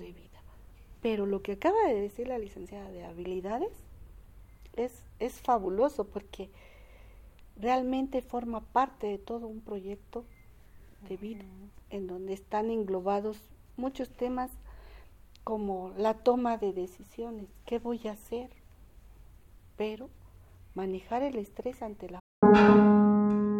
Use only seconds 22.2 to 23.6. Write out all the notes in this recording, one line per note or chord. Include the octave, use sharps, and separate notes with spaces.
G#3
G#3